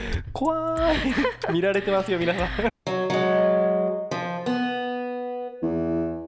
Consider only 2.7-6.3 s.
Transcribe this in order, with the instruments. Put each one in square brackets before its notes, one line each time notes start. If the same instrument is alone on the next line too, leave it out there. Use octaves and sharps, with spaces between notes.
[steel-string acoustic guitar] F#3
F#3 G#3
F3
B3
[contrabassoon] E2